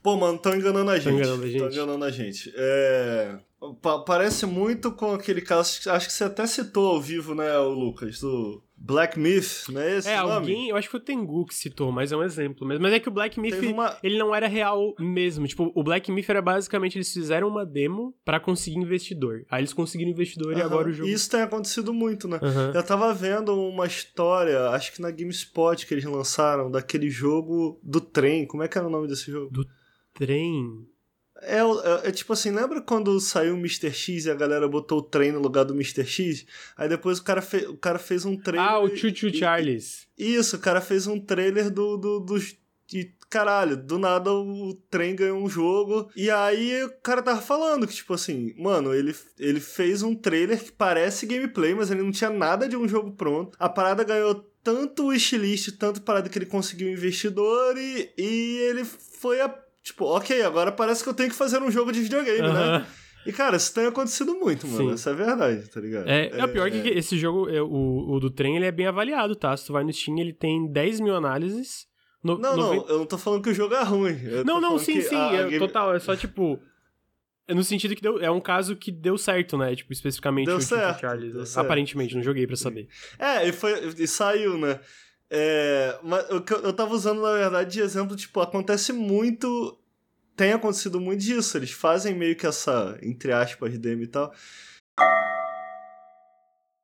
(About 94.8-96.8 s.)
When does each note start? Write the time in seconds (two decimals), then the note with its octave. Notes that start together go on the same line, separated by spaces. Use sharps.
94.98 E5 F#5 D6 E6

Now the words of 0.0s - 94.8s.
Pô, mano, estão enganando a gente. enganando a gente. Estão enganando a gente. É... pa- parece muito com aquele caso, acho que você até citou ao vivo, né, o Lucas, do Black Myth, não é esse É, nome? alguém, eu acho que foi o Tengu que citou, mas é um exemplo mesmo. Mas é que o Black Myth, uma- ele não era real mesmo. Tipo, o Black Myth era basicamente, eles fizeram uma demo pra conseguir investidor. Aí eles conseguiram investidor e agora o jogo... Isso tem acontecido muito, né? Eu tava vendo uma história, acho que na GameSpot que eles lançaram, daquele jogo do trem. Como é que era o nome desse jogo? Trem... É, o- é, é tipo assim, lembra quando saiu o Mr. X e a galera botou o trem no lugar do Mr. X? Aí depois o cara, fe, o cara fez um trailer. Ah, o e- Charles. Isso, o cara fez um trailer do. do, dos- e, caralho, do nada o trem ganhou um jogo. E aí o cara tava falando que, tipo assim, mano, ele, ele fez um trailer que parece gameplay, mas ele não tinha nada de um jogo pronto. A parada ganhou tanto wishlist, tanto parada que ele conseguiu investidor e, e ele foi a. Tipo, ok, agora parece que eu tenho que fazer um jogo de videogame, né? E, cara, isso tem acontecido muito, mano. Sim. Isso é verdade, tá ligado? É, é, o pior que esse jogo, é, o, o do trem, ele é bem avaliado, tá? Se tu vai no Steam, ele tem 10 mil análises. No, Não, não, 90 eu não tô falando que o jogo é ruim. Não, não, sim, sim, a- a é, game- total, é só tipo. É no sentido que deu, é um caso que deu certo, né? Tipo, especificamente Deu o certo, Charles. deu né? certo. Aparentemente, não joguei pra saber. É, e, foi, e saiu, né? É, mas eu, eu tava usando, na verdade, de exemplo, tipo, acontece muito. Tem acontecido muito disso. Eles fazem meio que essa, entre aspas, demo e tal.